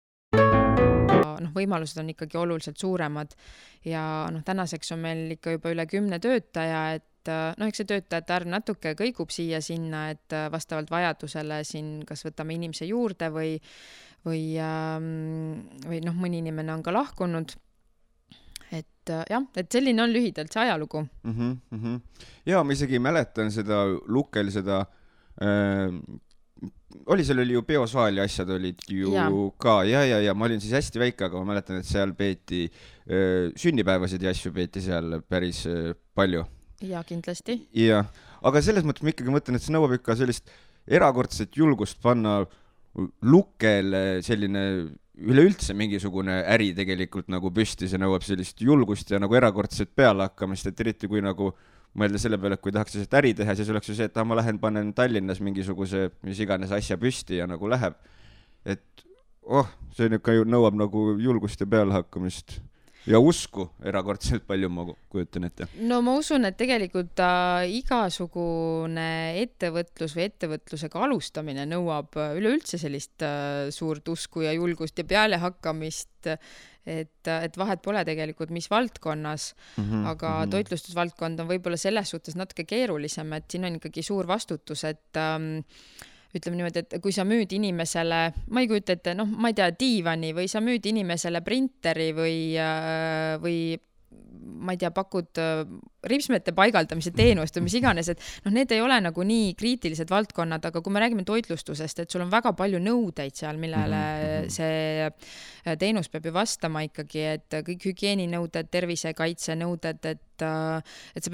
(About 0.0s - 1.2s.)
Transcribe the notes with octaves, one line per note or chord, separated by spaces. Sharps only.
A2 A4 C#5
G#1 A2 C4
D#1 A1 B3
D1 D2 C#3 E3 F#3 G4